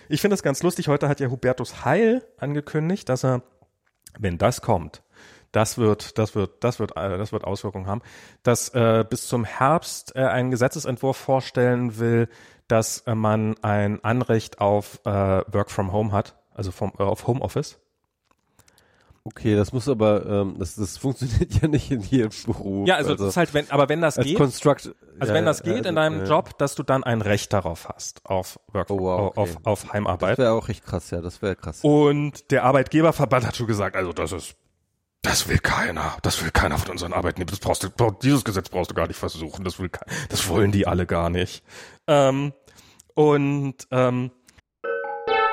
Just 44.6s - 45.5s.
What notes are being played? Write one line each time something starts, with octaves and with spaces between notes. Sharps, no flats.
A#4 C#5
G#5
A4 A#4 C#5 G5